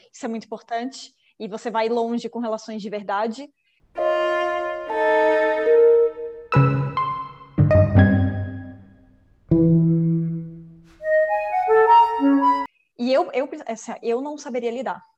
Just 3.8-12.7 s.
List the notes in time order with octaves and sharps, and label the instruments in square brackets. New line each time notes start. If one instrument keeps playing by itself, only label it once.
[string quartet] F4 [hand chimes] C#5 D#5 F5
[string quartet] D#4 A4 [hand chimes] A5
[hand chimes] A#4
[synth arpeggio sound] C#3 G#3 B4 E6
C6
G#2 D3 D#3
G2 D#5
G2 G3 C4 G#6
[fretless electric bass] E3
[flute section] D#5
G#5
F#5
A4
A#5
C#4
B5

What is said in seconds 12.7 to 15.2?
E eu, eu, assim, eu não saberia lidar.